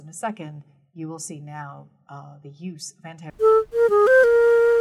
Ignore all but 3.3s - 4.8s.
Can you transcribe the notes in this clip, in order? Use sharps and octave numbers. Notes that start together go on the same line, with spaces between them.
A4
A#4
G#4
C5
A#4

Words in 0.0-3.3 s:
in a second, you will see now uh, the use of anti